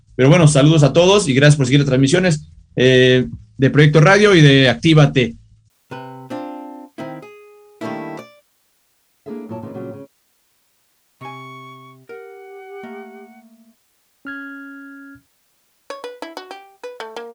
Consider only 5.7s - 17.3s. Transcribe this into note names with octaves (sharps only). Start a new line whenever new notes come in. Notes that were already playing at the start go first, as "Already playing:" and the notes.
C3 B4
C4 D4 F4
D#3 C4 E4
G#4
D#3 G3 A3 A#3 D4 E4
D5
A#3 D4 E4 G#4 A4 E5
G2 A#2 F#3 E4 C#5 A5
A#2 C#3 E3 B3 D#4 F4
A#2 C#3 F#3 G3 F#4
C#3
C3 G#5 C#6
G4 A#4 F#5
A3 A#3
C#4 F6 G#6
C#5
B4
E4
F#4
G4
B4
A3
A#3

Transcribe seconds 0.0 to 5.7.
Pero bueno, saludos a todos y gracias por seguir las transmisiones eh, de Proyecto Radio y de Actívate.